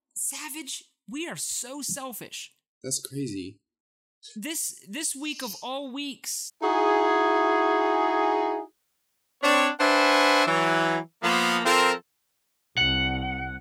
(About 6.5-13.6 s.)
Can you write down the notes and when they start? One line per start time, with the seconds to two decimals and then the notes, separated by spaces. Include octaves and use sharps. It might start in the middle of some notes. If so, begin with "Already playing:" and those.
6.63 D#4 E4 F#4 G#4
9.43 C4 D4 C#5
9.80 D4 B4 C5 E5 F#5 G#5
10.46 E3 F#3
11.23 F3 A#3 B3
11.65 F3 C4 F4 A4 A#4
12.77 C2 F#5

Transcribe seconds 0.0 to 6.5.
Savage, we are so selfish. That's crazy. This this week of all weeks,